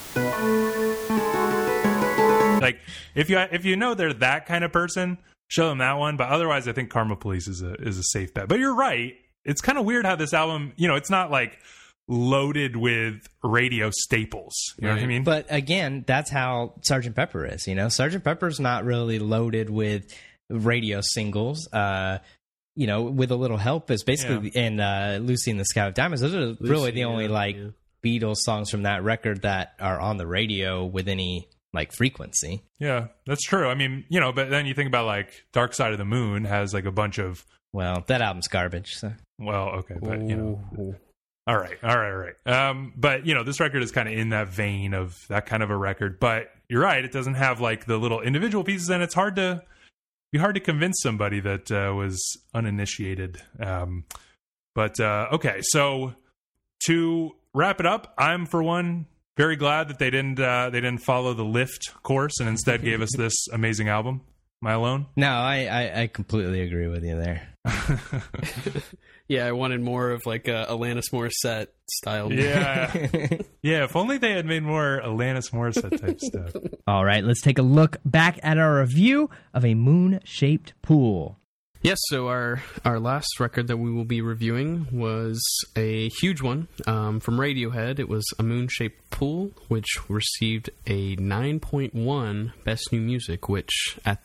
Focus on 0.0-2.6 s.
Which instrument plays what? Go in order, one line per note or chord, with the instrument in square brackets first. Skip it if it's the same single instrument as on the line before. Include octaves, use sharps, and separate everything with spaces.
[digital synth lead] B2 [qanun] B4
[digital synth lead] A3
A3
[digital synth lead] G#3 [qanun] A4
[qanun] F#4
A4
B4
[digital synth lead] G#3 [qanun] C#5
[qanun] B4
[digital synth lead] G#3 [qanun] A4
[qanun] B4
C#5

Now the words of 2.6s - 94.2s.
Like if you if you know they're that kind of person, show them that one. But otherwise, I think Karma Police is a is a safe bet. But you're right. It's kind of weird how this album, you know, it's not like loaded with radio staples. You know right. what I mean? But again, that's how Sergeant Pepper is. You know, Sergeant Pepper's not really loaded with radio singles. Uh, you know, with a little help is basically yeah. and uh, Lucy and the Sky of Diamonds. Those are Lucy, really the only yeah, like yeah. Beatles songs from that record that are on the radio with any like frequency. Yeah, that's true. I mean, you know, but then you think about like Dark Side of the Moon has like a bunch of well, that album's garbage. So. Well, okay, but you know. All right, all right, all right. Um, but you know, this record is kind of in that vein of that kind of a record. But you're right; it doesn't have like the little individual pieces, and it's hard to be hard to convince somebody that uh, was uninitiated. Um, but uh, okay, so to wrap it up, I'm for one very glad that they didn't uh, they didn't follow the lift course and instead gave us this amazing album. Am I alone? No, I, I, I completely agree with you there. yeah, I wanted more of like a Alanis Morissette style. Yeah, yeah. If only they had made more Alanis Morissette type stuff. All right, let's take a look back at our review of a moon-shaped pool. Yes, so our our last record that we will be reviewing was a huge one um, from Radiohead. It was a moon shaped pool, which received a 9.1 Best New Music, which at